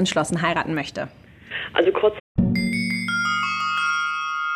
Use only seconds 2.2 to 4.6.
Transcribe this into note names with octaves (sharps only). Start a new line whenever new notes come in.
A2 F#3 A#3
C7
C#7
C7
F6
D#6
C#6
D#6
F6